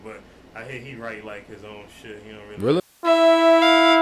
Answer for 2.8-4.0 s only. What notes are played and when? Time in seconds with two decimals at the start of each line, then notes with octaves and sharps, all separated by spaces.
3.05 E4 E5
3.62 F5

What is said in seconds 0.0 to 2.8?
But I hear he write like his own shit. He don't really Really?